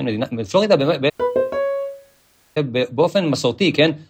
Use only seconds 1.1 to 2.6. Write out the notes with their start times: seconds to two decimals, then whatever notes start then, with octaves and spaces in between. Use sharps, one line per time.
1.19 B4
1.36 C5
1.52 C#5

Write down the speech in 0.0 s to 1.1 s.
מדינת, פלורידה